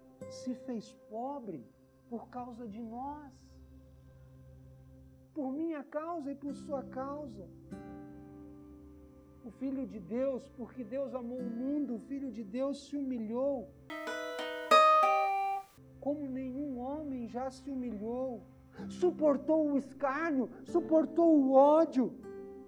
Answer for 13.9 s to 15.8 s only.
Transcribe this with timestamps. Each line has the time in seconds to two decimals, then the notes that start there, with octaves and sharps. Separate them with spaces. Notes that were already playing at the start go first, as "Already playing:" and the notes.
Already playing: D#4 E5
14.07 B4
14.39 D#4
14.71 C#5 D#5
15.03 G4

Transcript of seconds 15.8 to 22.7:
como nenhum homem já se humilhou, suportou o escárnio, suportou o ódio,